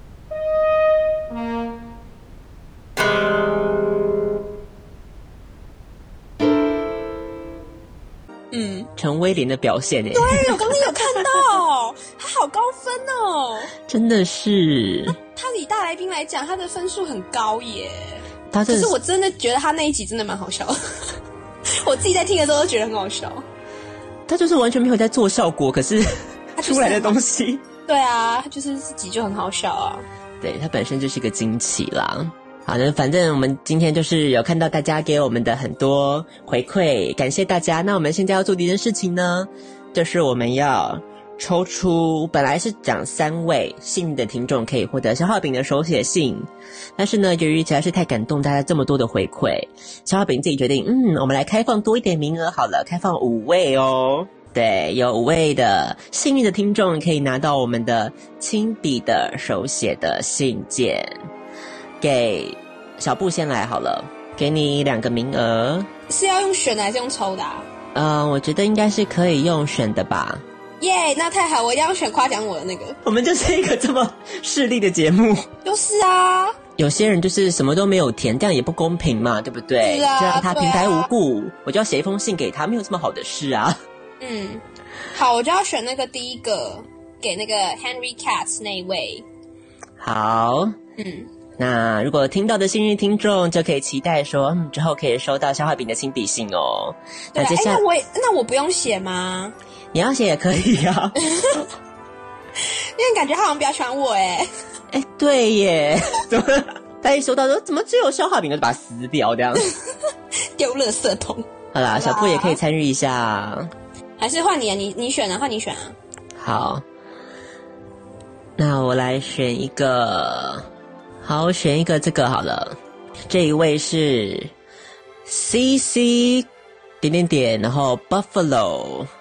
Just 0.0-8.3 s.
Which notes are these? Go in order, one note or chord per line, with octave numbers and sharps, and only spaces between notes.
D#5
A#3
C3 E3 G3 G#3
D4 E4 A4 A#4 C5